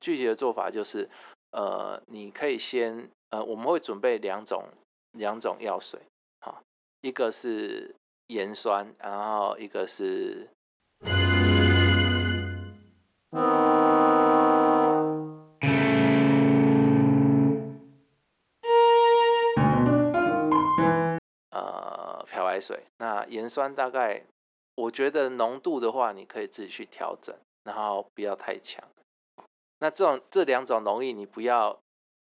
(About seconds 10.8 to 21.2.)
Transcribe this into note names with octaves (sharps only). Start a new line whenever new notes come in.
F#2 G#3 B3 F4 F#6 C7
D#3 B3 C4
C#3 A3
A#4
D2
B2
D4
F4
D#3
C6
E3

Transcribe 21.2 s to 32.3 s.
呃漂白水。那盐酸大概我觉得浓度的话，你可以自己去调整，然后不要太强。那这种这两种溶液，你不要